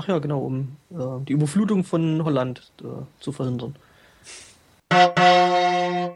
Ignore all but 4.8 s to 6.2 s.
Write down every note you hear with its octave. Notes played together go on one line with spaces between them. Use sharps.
F3
F3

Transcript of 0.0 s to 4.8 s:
Ach ja, genau, um äh, die Überflutung von Holland äh, zu verhindern.